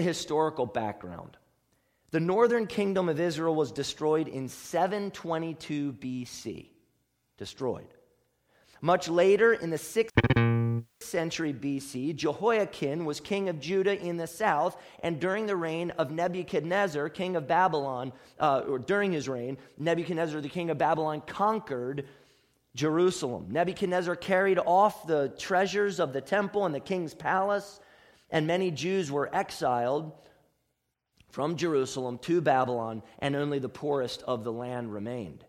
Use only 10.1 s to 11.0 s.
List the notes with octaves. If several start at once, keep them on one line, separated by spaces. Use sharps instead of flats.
A2
A#2
C3
A#2